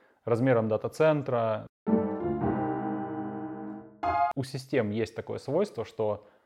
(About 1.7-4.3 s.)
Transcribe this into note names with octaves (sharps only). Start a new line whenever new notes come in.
G#2 G3 A4
D2 F4
C2 G#2 G4
F5 G#5 C6 D#6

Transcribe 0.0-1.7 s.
размером дата-центра.